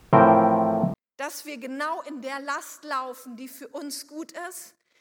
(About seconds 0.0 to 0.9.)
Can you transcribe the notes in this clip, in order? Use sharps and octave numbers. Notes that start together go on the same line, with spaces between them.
A2 E3 F3 C4 A#4 G5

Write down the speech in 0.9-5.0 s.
dass wir genau in der Last laufen, die für uns gut ist